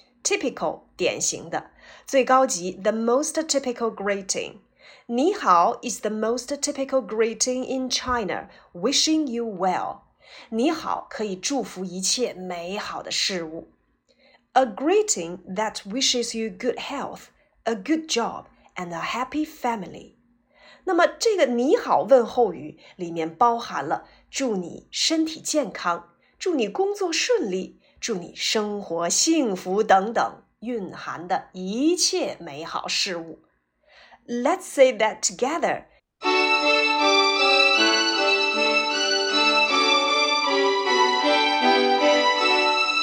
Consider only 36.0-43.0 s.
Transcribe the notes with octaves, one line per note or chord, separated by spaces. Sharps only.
D4 F#4 A4 E6
D4 A4
D4 G4 D6
C#4 G4 E6
A3 E4 A4 F#6
D4 G4 E6
A3 D4 A4 E6
D4 G4 F#6
A3 D4 A4 E6
C#4 F#4 A4 D6
D4 A4 D6
C#4 G4 B5
B3 F#4 A4 B5
D4 A4 G5
B3 E4 G4 G5
B3 D4 A4 B5
D4 F#4 A4 E6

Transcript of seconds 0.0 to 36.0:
typical 典型的，最高级 the most typical greeting。你好 is the most typical greeting in China, wishing you well. 你好可以祝福一切美好的事物。A greeting that wishes you good health, a good job, and a happy family. 那么这个你好问候语里面包含了祝你身体健康、祝你工作顺利、祝你生活幸福等等蕴含的一切美好事物。Let's say that together，